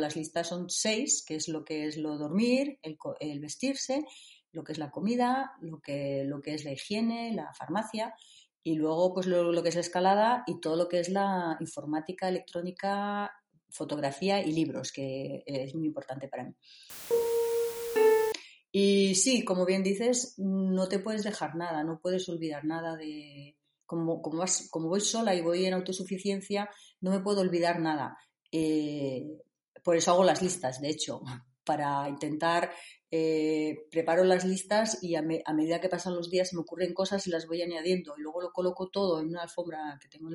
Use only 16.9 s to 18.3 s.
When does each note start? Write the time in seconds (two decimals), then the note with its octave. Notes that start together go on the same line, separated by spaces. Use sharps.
17.11 A#4
17.96 A4